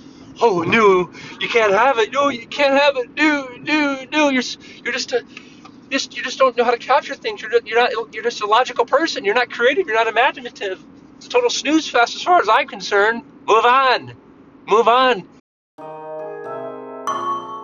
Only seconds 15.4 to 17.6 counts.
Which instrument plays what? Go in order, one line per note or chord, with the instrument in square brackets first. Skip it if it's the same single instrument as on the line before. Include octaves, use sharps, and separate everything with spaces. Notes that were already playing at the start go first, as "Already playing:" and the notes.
[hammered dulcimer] D#3 D#5
G#4
C3 E5
[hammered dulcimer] A#2 [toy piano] C#6
[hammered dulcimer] A5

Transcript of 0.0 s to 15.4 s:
Oh no, you can't have it. No, you can't have it. No, no, no. You're you're just a just you just don't know how to capture things. You're you're not you're just a logical person. You're not creative. You're not imaginative. It's a total snooze fest as far as I'm concerned. Move on, move on.